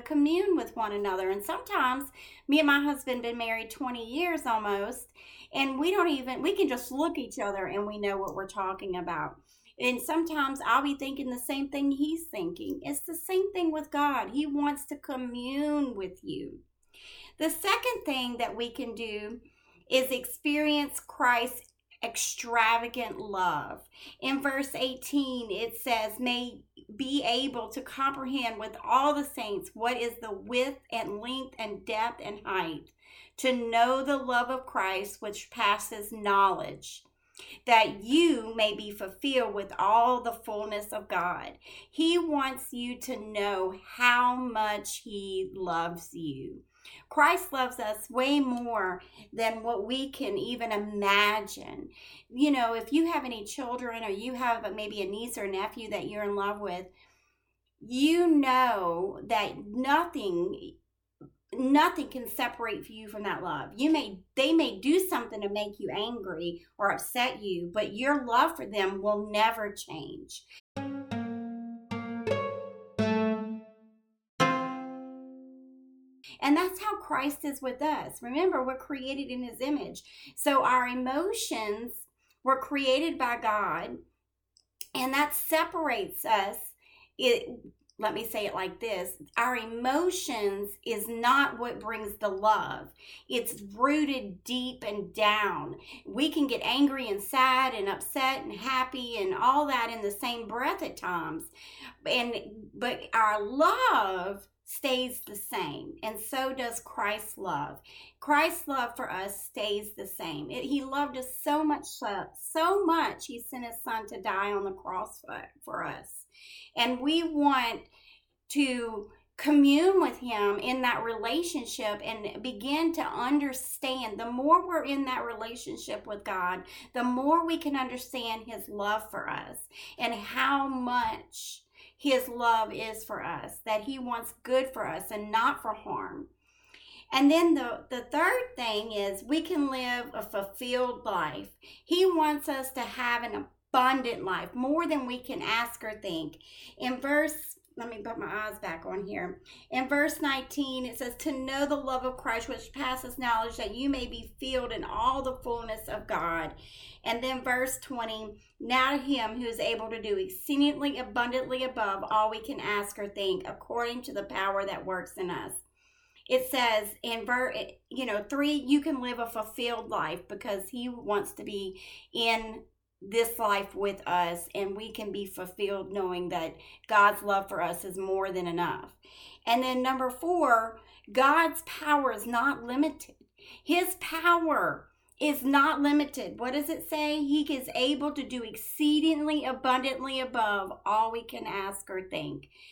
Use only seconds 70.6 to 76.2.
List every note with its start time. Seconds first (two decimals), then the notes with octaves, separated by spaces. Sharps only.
70.77 C#4
71.11 A#3
71.91 A#3
72.27 A4 C#5
72.99 A3
74.40 C4 F4 C5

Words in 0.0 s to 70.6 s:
commune with one another. And sometimes me and my husband been married 20 years almost, and we don't even we can just look each other and we know what we're talking about. And sometimes I'll be thinking the same thing he's thinking. It's the same thing with God. He wants to commune with you. The second thing that we can do is experience Christ's extravagant love. In verse 18, it says, May be able to comprehend with all the saints what is the width and length and depth and height, to know the love of Christ which passes knowledge that you may be fulfilled with all the fullness of God. He wants you to know how much He loves you. Christ loves us way more than what we can even imagine. You know, if you have any children or you have maybe a niece or nephew that you're in love with, you know that nothing nothing can separate you from that love. You may they may do something to make you angry or upset you, but your love for them will never change.